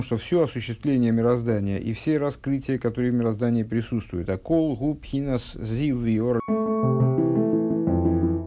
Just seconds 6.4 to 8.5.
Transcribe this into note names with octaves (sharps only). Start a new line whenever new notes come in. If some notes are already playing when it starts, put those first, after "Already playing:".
Already playing: C#6
A3
A3
C3
C3
E3
A3
E3
E3
F2
E3
E3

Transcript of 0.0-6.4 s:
что все осуществление мироздания и все раскрытия, которые в мироздании присутствуют, а кол губ хинас зив виора